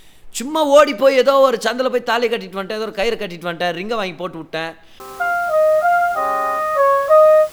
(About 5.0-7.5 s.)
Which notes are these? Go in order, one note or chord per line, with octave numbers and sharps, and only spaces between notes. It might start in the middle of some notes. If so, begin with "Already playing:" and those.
Already playing: C4 G4
F5
D#5
F5
G#3 C#4 G4 D#5
C#5
D#5